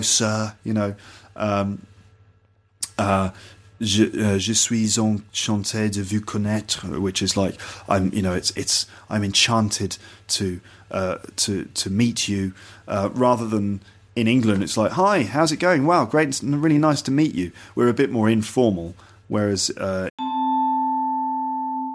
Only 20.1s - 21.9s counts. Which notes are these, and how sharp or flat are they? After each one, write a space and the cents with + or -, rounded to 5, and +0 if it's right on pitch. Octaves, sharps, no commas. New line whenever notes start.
C4 +0 A5 +0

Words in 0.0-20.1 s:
sir, you know. Um, uh, je, uh, je, suis enchanté de vous connaître, which is like I'm, you know, it's it's I'm enchanted to uh, to to meet you, uh, rather than in England it's like hi, how's it going? Wow, great, it's really nice to meet you. We're a bit more informal, whereas uh,